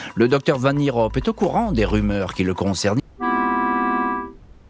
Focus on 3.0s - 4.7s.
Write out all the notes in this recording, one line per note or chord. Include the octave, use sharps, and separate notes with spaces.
G#3 B3 C4 E4 F4 G4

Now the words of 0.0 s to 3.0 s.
Le docteur Van Nierop est au courant des rumeurs qui le concernent.